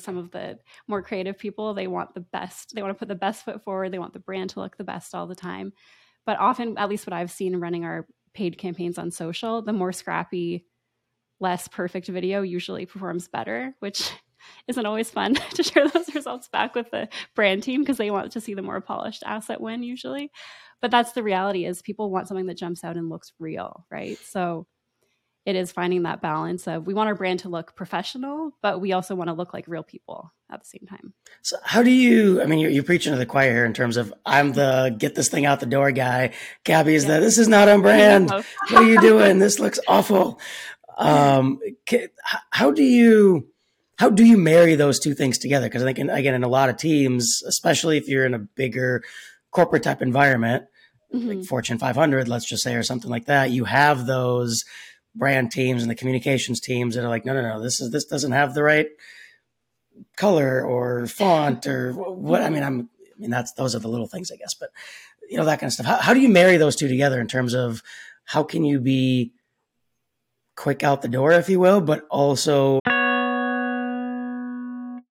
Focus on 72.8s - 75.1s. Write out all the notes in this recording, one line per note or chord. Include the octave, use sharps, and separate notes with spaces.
B3 C#5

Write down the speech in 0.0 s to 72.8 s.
some of the more creative people. They want the best, they want to put the best foot forward, they want the brand to look the best all the time. But often, at least what I've seen running our paid campaigns on social, the more scrappy, less perfect video usually performs better, which isn't always fun to share those results back with the brand team because they want to see the more polished asset win usually. But that's the reality is people want something that jumps out and looks real, right? So it is finding that balance of we want our brand to look professional, but we also want to look like real people at the same time. So, how do you? I mean, you're, you're preaching to the choir here in terms of I'm the get this thing out the door guy. Gabby is yeah. the this is not on brand. what are you doing? This looks awful. Um, how do you? How do you marry those two things together? Because I think, again, in a lot of teams, especially if you're in a bigger corporate type environment, mm-hmm. like Fortune 500, let's just say, or something like that, you have those brand teams and the communications teams that are like, no, no, no, this is this doesn't have the right color or font or what. I mean, I'm, I mean, that's those are the little things, I guess, but you know that kind of stuff. How, how do you marry those two together in terms of how can you be quick out the door, if you will, but also